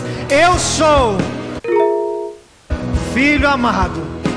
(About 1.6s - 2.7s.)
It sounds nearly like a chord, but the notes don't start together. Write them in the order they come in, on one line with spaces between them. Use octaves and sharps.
A#4 F4 G#4 A#5 E5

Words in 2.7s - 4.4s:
filho amado